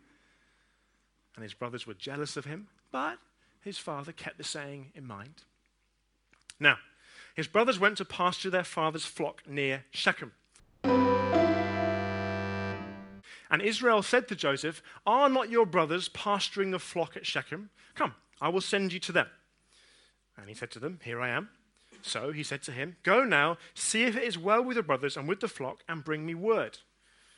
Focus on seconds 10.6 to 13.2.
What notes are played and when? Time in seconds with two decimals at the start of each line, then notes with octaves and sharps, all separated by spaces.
10.84 G2 C4 B4
11.33 E4 F4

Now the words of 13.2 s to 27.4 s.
And Israel said to Joseph, Are not your brothers pasturing the flock at Shechem? Come, I will send you to them. And he said to them, Here I am. So he said to him, Go now, see if it is well with your brothers and with the flock, and bring me word.